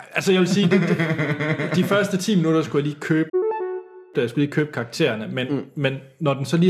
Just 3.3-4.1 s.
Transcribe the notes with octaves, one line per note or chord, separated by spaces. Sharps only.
F#4
A4
A5
F#4